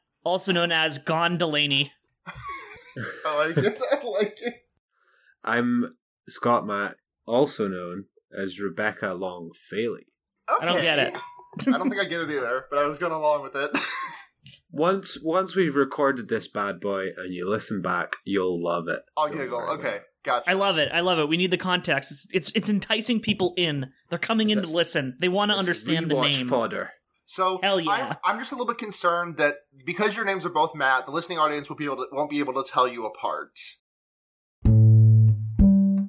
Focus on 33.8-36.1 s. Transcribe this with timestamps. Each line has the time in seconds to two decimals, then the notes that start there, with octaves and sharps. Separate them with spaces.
34.65 A2
35.59 G3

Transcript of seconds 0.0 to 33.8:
also known as Gon Delaney. I like it. I like it. I'm Scott Matt, also known as Rebecca Long Faley. I don't get it. I don't think I get it either, but I was going along with it. Once once we've recorded this bad boy and you listen back, you'll love it. I'll Don't giggle. Okay, it. Gotcha. I love it. I love it. We need the context. It's it's, it's enticing people in. They're coming in to listen. They want to understand the rewatch name. fodder. So Hell yeah. I'm, I'm just a little bit concerned that because your names are both Matt, the listening audience will be able to, won't be able to tell you apart.